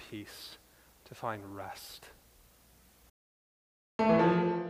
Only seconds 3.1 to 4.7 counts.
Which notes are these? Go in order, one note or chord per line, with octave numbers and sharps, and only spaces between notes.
A3
E3
F3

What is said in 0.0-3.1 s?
peace, to find rest